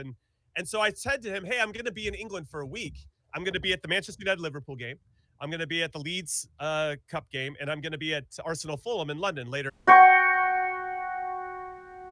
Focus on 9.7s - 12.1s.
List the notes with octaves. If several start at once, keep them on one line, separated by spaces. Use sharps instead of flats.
F#4 G5 C#6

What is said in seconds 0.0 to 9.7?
And and so I said to him, hey, I'm going to be in England for a week. I'm going to be at the Manchester United Liverpool game. I'm going to be at the Leeds uh, Cup game, and I'm going to be at Arsenal Fulham in London later